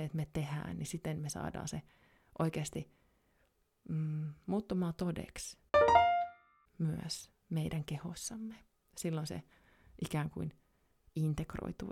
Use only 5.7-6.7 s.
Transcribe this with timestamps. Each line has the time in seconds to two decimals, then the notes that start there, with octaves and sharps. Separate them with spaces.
5.74 D5
5.81 A#4
5.88 A#5
5.95 F5